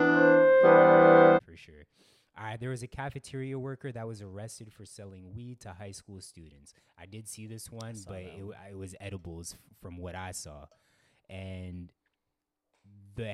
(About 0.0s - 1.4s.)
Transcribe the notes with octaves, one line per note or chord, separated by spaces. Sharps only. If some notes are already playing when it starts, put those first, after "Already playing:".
Already playing: E3 B3 D4
C5
E3 G3 B3 D4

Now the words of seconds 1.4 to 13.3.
for sure. All right, there was a cafeteria worker that was arrested for selling weed to high school students. I did see this one, but it, it was edibles from what I saw, and the